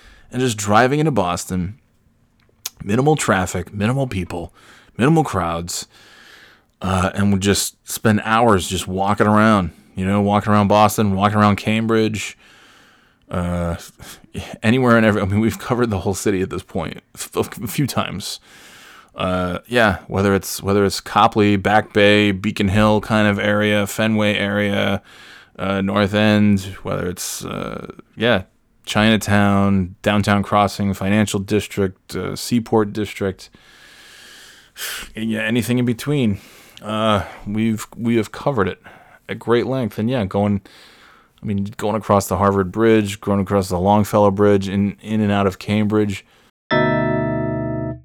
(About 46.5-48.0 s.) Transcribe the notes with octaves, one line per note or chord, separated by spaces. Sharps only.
D2 B2 D#4 E5 A6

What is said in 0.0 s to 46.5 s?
and just driving into Boston. Minimal traffic, minimal people, minimal crowds, uh, and we just spend hours just walking around. You know, walking around Boston, walking around Cambridge, uh, anywhere and every. I mean, we've covered the whole city at this point a few times. Uh, yeah, whether it's whether it's Copley, Back Bay, Beacon Hill kind of area, Fenway area, uh, North End, whether it's uh, yeah, Chinatown, Downtown Crossing, Financial District, uh, Seaport District, yeah, anything in between. Uh, we've we have covered it at great length, and yeah, going I mean, going across the Harvard Bridge, going across the Longfellow Bridge, in in and out of Cambridge,